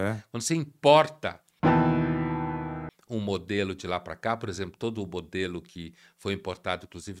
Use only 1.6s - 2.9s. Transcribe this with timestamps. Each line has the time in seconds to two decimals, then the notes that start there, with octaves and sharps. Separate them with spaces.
1.63 D#2 B2 E3 B4 G5 A5